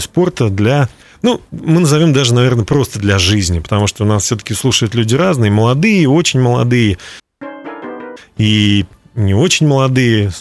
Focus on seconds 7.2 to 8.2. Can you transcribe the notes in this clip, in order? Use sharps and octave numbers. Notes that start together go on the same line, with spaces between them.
C#4 D#4 C5
D4 E4 A4 A#4 F5 G#5
B3 D#4 G4 C5
A#4 B4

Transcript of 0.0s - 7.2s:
спорта для ну, мы назовем даже, наверное, просто для жизни, потому что у нас все-таки слушают люди разные, молодые, очень молодые,